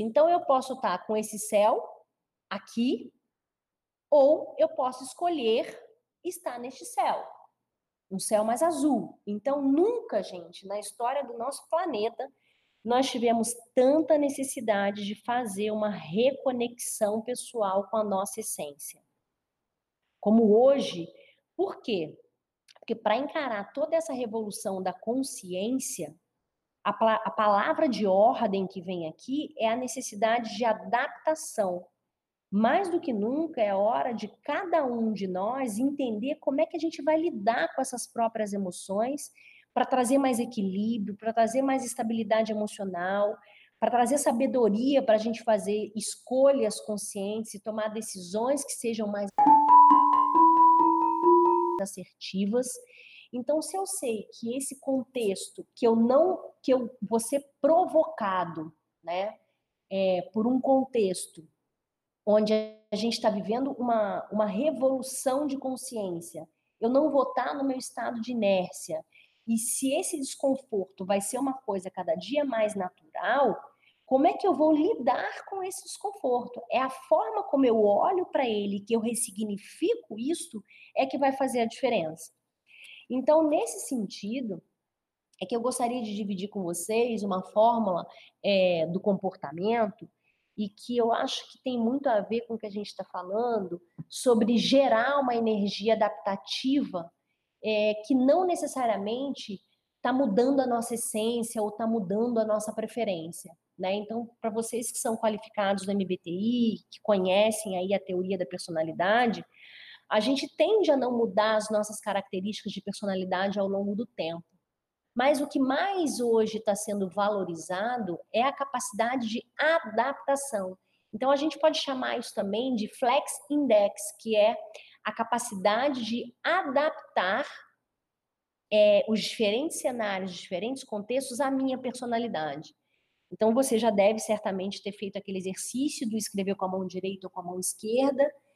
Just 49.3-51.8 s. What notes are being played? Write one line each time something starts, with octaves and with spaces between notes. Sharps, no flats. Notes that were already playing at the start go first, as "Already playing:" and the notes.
G#5
D4 A5
B5
D4 C6
C6
E4 B5
B5
E4 A#5
A#5
F4 B5
A#5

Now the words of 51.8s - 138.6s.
assertivas. Então, se eu sei que esse contexto que eu não, que eu vou ser provocado, né, é, por um contexto onde a gente está vivendo uma, uma revolução de consciência. Eu não vou estar tá no meu estado de inércia. E se esse desconforto vai ser uma coisa cada dia mais natural, como é que eu vou lidar com esse desconforto? É a forma como eu olho para ele, que eu ressignifico isso, é que vai fazer a diferença. Então, nesse sentido, é que eu gostaria de dividir com vocês uma fórmula é, do comportamento e que eu acho que tem muito a ver com o que a gente está falando sobre gerar uma energia adaptativa é, que não necessariamente está mudando a nossa essência ou está mudando a nossa preferência, né? Então, para vocês que são qualificados no MBTI, que conhecem aí a teoria da personalidade, a gente tende a não mudar as nossas características de personalidade ao longo do tempo. Mas o que mais hoje está sendo valorizado é a capacidade de adaptação. Então, a gente pode chamar isso também de flex index, que é a capacidade de adaptar é, os diferentes cenários, os diferentes contextos à minha personalidade. Então, você já deve certamente ter feito aquele exercício do escrever com a mão direita ou com a mão esquerda.